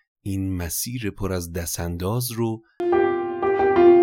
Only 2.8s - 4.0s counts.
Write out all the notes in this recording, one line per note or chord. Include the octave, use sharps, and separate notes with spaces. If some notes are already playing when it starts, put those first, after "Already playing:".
Already playing: F4
G4
G4
G4
F4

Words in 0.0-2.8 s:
این مسیر پر از دستانداز رو